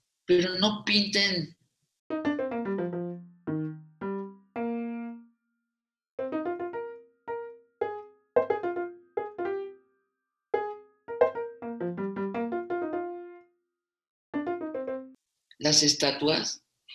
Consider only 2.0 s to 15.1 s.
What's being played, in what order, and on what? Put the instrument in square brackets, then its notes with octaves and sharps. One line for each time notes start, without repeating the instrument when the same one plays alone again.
[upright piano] D#4
D4
C4
A#3
G3
F3
F3
D#3
G3
A#3
C4
D#4
F4
F4
A#4
A#4
G#4
C5
G#4
F4
F4
G#4
F4
G4
G#4
A#4
C5
A#4
A#3
F3
G3
G3
A#3
F4
F4
D#4
F4
D4
F4
D#4
C4
C4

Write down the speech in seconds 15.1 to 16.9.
las estatuas.